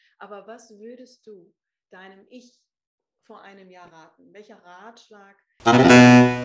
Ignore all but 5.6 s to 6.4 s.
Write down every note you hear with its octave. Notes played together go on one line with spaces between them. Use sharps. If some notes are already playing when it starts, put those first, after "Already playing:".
A#2
B2
C3
F2
B2